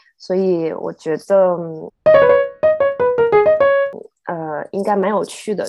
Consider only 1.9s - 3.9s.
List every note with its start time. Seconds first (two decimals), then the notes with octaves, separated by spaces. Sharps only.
2.06 D#5
2.14 C#5
2.22 B4
2.29 C#5
2.63 D#5
2.80 C#5
3.00 B4
3.18 A#4
3.32 G#4
3.46 D#5
3.60 C#5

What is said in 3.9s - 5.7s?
呃，应该蛮有趣的。